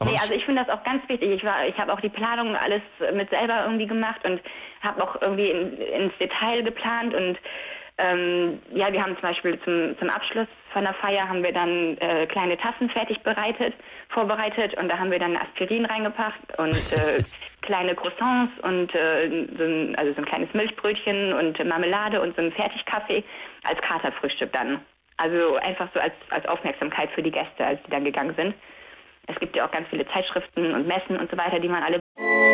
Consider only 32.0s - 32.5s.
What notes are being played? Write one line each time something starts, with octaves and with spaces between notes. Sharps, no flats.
A3 C#4 F4 G#4 B6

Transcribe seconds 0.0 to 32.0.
Aber nee, also ich finde das auch ganz wichtig. Ich war, ich habe auch die Planung alles mit selber irgendwie gemacht und habe auch irgendwie in, ins Detail geplant und ähm, ja, wir haben zum Beispiel zum, zum Abschluss von der Feier haben wir dann äh, kleine Tassen fertig bereitet, vorbereitet und da haben wir dann Aspirin reingepackt und äh, kleine Croissants und äh, so ein, also so ein kleines Milchbrötchen und Marmelade und so ein Fertigkaffee als Katerfrühstück dann. Also einfach so als, als Aufmerksamkeit für die Gäste, als die dann gegangen sind. Es gibt ja auch ganz viele Zeitschriften und Messen und so weiter, die man alle